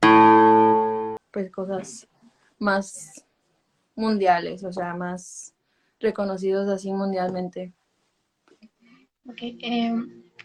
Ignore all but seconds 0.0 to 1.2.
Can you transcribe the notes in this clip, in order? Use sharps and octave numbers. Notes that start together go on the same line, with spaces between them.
A2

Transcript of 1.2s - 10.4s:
pues cosas más mundiales, o sea, más reconocidos así mundialmente. Ok, em,